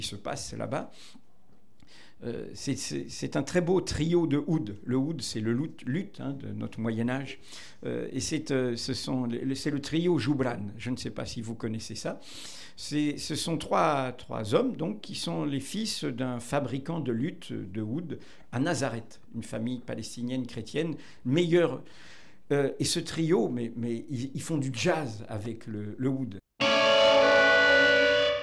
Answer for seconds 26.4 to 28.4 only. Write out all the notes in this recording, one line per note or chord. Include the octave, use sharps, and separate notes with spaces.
A3 C#4 C#5 D5
B4